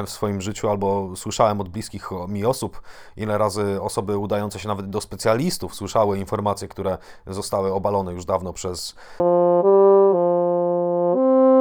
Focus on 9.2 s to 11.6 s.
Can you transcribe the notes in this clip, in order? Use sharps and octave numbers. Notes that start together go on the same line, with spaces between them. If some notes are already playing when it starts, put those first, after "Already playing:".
Already playing: F3
G3
F3
C4